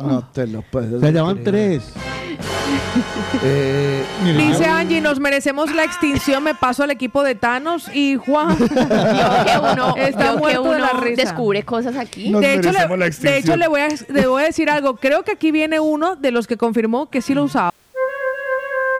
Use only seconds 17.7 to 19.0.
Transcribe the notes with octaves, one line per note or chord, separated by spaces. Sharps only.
C5
C#5
C5
C#5
C5
C#5
C5